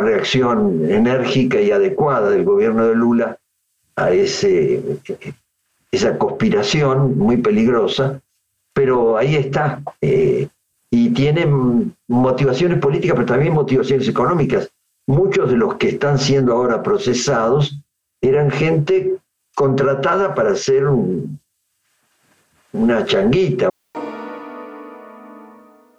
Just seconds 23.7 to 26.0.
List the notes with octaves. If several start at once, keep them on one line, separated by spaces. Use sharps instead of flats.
A3 B3 D4 D#4 A#4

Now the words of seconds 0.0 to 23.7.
reacción enérgica y adecuada del gobierno de Lula a ese, esa conspiración muy peligrosa, pero ahí está. Eh, y tienen motivaciones políticas, pero también motivaciones económicas. Muchos de los que están siendo ahora procesados eran gente contratada para hacer una changuita,